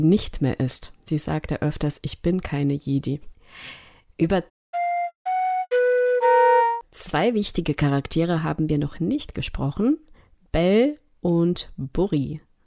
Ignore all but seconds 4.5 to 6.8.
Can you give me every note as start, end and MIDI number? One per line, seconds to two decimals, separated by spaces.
4.73 5.06 77
5.26 5.61 78
5.71 6.18 71
6.22 6.77 70
6.22 6.59 71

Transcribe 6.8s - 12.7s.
zwei wichtige Charaktere haben wir noch nicht gesprochen. Bell und Burri.